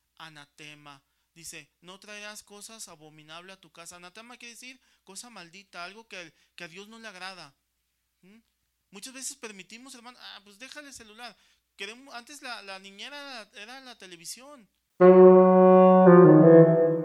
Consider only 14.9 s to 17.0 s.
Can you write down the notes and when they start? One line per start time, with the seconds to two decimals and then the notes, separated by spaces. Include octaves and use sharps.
15.01 F#3
16.07 F3
16.25 D#3
16.42 E3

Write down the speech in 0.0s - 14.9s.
anatema. Dice, no traerás cosas abominables a tu casa. Anatema quiere decir cosa maldita, algo que, que a Dios no le agrada. ¿Mm? Muchas veces permitimos, hermano, ah, pues déjale el celular. Queremos, antes la, la niñera era, la televisión,